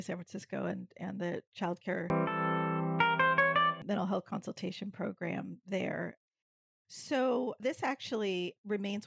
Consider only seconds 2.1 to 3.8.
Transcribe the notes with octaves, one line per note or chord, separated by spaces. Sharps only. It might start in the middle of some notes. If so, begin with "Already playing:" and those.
Already playing: E3 G3 C4
A4
A#4
C5
C#5
D5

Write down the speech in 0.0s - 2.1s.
San Francisco, and, and the child care